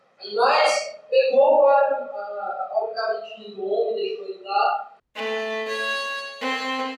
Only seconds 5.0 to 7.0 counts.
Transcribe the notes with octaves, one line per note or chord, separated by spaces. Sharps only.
A3
C#5
C4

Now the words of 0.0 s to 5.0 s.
animais, pegou a, a, a pobre cabritinha do homem, deixou ele lá.